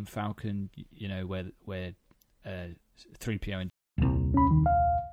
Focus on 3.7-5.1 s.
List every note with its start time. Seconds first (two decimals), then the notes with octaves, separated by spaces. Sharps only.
3.98 D#1 C2
4.34 C#4 B5
4.51 D#3
4.66 F5